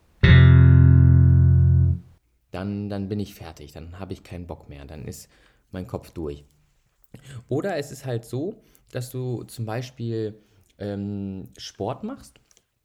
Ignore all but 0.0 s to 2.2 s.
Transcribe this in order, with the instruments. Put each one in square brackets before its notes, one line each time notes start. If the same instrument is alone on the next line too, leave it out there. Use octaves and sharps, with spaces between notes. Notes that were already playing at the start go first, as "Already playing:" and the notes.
[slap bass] F2 C3